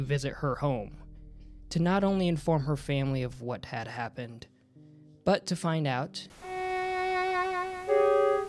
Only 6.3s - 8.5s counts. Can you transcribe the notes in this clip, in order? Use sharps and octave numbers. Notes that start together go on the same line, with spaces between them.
F#4
G4 G#4 C#5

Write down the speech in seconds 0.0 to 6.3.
visit her home, to not only inform her family of what had happened, but to find out